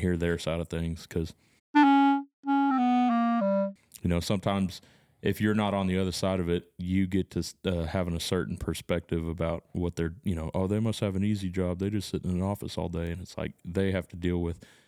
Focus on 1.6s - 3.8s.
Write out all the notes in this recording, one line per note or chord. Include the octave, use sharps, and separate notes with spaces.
D4
C#4
C#4
C4
B3
A#3
G3